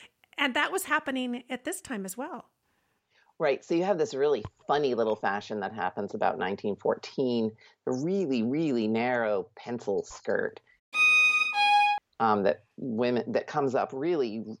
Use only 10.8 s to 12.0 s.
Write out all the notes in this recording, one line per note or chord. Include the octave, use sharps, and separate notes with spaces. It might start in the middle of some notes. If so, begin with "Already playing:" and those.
D#6
G#5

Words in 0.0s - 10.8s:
And that was happening at this time as well. Right. So you have this really funny little fashion that happens about 1914, a really, really narrow pencil skirt